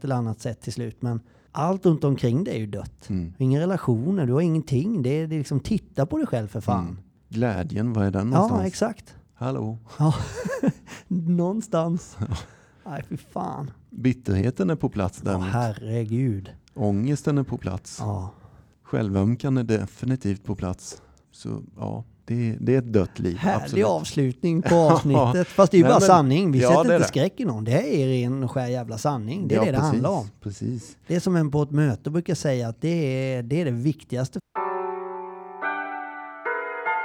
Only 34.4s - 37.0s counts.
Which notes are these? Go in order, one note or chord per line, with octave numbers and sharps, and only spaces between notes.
F#3 G3 A5 E6
D4 E5 F#5 G5
G#4 A#4 B4
F5 A5 C6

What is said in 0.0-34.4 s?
eller annat sätt till slut. Men allt runt omkring dig är ju dött. Mm. Inga relationer, du har ingenting. Det är, det är liksom titta på dig själv för fan. Mm. Glädjen, var är den någonstans? Ja, exakt. Hallå? Ja. Någonstans. Nej, fy fan. Bitterheten är på plats däremot. herregud. Ångesten är på plats. Ja. Självömkan är definitivt på plats. Så ja, det, det är ett dött liv. Härlig absolut. avslutning på avsnittet. Fast det är ju Nej, bara men- sanning. Vi Ja, sätter det inte det. skräck i någon. Det här är ren och skär jävla sanning. Det är Ja, det det precis, handlar om. Precis. Det är som en på ett möte brukar säga att det är, det är det viktigaste